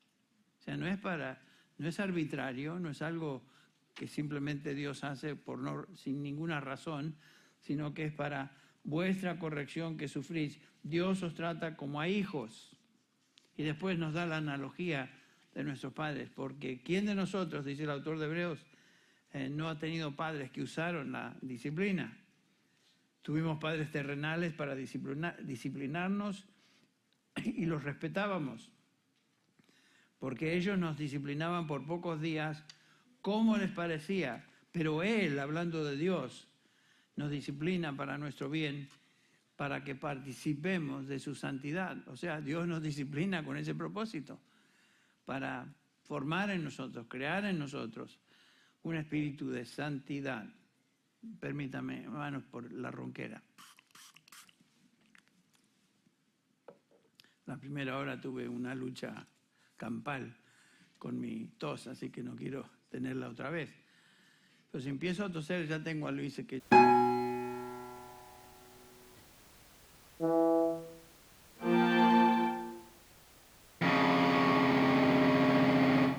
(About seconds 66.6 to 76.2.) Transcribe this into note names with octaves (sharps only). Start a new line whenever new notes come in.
B2 G#5
E3
F3 A#3 G5 A5
F2 C#3